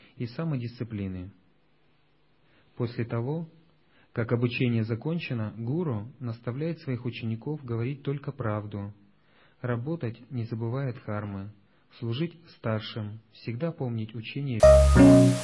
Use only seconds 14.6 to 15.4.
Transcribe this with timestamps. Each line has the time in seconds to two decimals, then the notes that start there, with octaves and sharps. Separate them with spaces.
14.63 C#2 D#5
14.96 B2 F#3 C#4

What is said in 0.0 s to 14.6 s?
и самодисциплины. После того, как обучение закончено, гуру наставляет своих учеников говорить только правду, работать, не забывая дхармы, служить старшим, всегда помнить учение